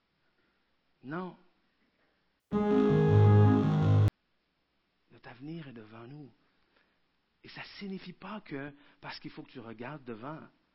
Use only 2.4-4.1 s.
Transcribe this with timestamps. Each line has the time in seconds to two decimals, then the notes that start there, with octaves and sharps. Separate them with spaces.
2.53 G#3 G#4
2.71 C4
2.90 D#3
3.08 G#2
3.26 G#3
3.45 C4
3.63 D#3
3.82 G#2